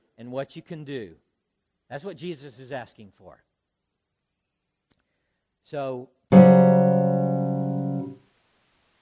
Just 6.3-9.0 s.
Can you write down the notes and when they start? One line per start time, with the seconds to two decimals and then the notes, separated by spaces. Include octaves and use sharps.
6.32 C#3 F#3 G3 C5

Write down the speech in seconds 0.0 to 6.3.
and what you can do. That's what Jesus is asking for. So